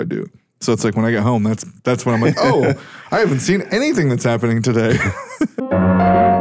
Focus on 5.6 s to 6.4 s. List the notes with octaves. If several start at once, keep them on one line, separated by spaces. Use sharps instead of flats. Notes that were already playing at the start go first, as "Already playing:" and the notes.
Already playing: C4
F#2 C#5
F5
F#3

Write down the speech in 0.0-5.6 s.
I do. So it's like when I get home, that's that's when I'm like, oh, I haven't seen anything that's happening today.